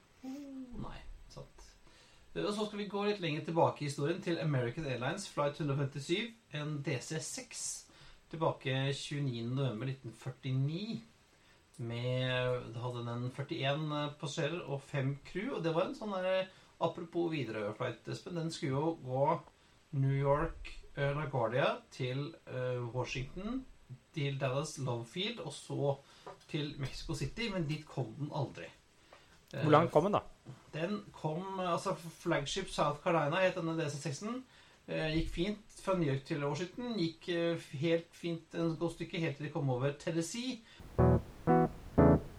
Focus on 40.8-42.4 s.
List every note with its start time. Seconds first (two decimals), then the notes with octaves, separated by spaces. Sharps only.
40.99 E2 B2 F#3
41.47 E3 B3 F#4
41.98 E2 C#3 E3 A3 D4